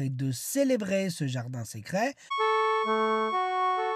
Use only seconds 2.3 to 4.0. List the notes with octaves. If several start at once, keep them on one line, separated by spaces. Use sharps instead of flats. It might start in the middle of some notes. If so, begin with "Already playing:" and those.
Already playing: C#6
A4
A3
F#4
A4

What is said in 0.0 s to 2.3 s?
et de célébrer ce jardin secret